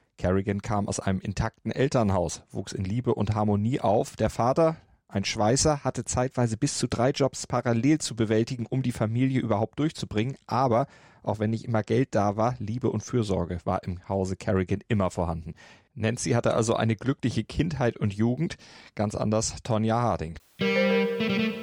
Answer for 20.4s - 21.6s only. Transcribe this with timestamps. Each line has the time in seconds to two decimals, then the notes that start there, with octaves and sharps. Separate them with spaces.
20.61 G3 A#4
20.76 C5
20.90 A#4
21.20 A3
21.29 G3
21.39 A3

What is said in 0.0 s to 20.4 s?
Kerrigan kam aus einem intakten Elternhaus, wuchs in Liebe und Harmonie auf. Der Vater, ein Schweißer, hatte zeitweise bis zu drei Jobs parallel zu bewältigen, um die Familie überhaupt durchzubringen. Aber auch wenn nicht immer Geld da war, Liebe und Fürsorge war im Hause Kerrigan immer vorhanden. Nancy hatte also eine glückliche Kindheit und Jugend, ganz anders Tonya Harding.